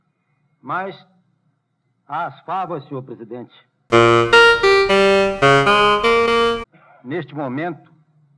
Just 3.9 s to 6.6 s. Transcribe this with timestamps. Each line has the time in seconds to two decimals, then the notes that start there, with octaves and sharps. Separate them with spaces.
3.93 A#2
4.32 A#4
4.63 G4
4.89 G3
5.42 C#3
5.67 G#3
6.04 A#3
6.27 A#3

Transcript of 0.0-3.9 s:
Mas as favas, senhor presidente,